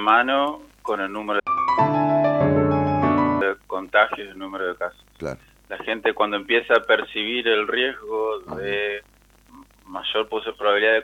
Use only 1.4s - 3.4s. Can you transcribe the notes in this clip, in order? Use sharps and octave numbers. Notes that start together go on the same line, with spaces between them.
D6
C#6
B5
D3 A3 E4 A5
G#5
E5
D5
F#2 D3 G#3 C#5
A4
G#5
G#5
B2 A3 D4 C#6
B5